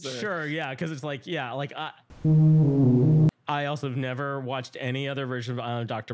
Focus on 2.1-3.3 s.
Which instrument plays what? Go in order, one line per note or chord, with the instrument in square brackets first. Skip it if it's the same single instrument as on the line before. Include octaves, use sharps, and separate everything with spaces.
[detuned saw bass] D#3
C#3
B2
D#3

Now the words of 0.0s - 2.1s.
Or? Sure. Yeah, because it's like yeah, like I